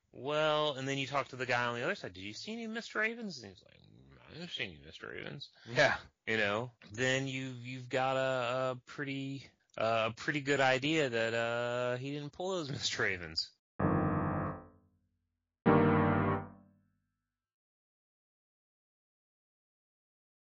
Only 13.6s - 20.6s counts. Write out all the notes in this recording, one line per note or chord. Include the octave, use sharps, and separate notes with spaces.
G1 F2 D#3
G1 G2 D#3 G3 A#3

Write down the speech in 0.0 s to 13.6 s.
Well, and then you talk to the guy on the other side. Did you see any Mist Ravens? And he's like, I didn't see any Mist Ravens. Yeah. You know, then you've you've got a, a pretty uh, a pretty good idea that uh, he didn't pull those Mist Ravens.